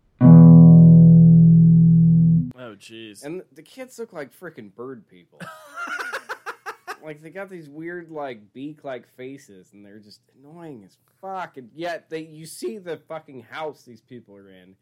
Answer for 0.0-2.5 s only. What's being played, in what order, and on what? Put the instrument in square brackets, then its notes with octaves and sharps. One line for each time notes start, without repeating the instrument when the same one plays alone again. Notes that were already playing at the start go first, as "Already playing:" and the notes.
[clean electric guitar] E2 G2 B2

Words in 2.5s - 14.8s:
oh, jeez. And the kids look like freaking bird people. like they got these weird like beak like faces, and they're just annoying as fuck. And yet they you see the fucking house these people are in.